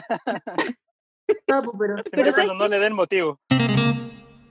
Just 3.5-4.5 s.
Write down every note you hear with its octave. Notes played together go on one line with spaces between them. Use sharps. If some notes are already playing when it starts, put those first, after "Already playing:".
C3 C4
A#3
G#3
C#2 A#3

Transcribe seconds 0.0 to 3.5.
Papu, pero, Pero cuando no le den motivo.